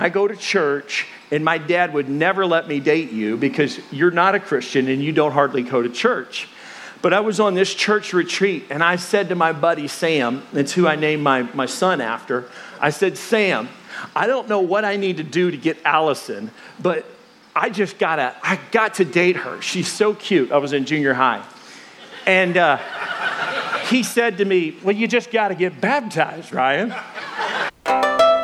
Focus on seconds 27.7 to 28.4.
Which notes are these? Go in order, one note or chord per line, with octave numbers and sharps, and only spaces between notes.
C3 G3 C4
D5
E5